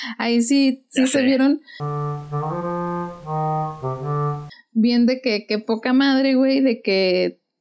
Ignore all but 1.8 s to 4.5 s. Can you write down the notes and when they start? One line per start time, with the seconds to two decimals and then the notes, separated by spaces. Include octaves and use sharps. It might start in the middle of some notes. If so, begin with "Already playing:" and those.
Already playing: D3
2.31 D3
2.41 D#3
2.51 F3
2.62 F3
3.22 D#3
3.83 C3
3.98 D3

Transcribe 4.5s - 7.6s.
bien de que, que poca madre, güey, de que